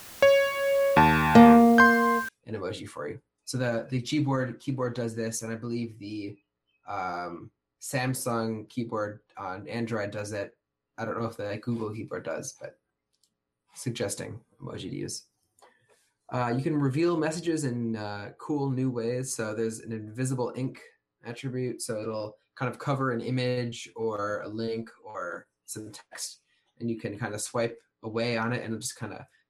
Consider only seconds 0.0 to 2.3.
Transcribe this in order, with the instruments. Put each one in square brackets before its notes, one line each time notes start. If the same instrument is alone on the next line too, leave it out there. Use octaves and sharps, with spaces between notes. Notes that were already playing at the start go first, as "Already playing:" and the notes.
[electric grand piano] C#5
D#2 A5
[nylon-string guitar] A#3
[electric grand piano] C6 G6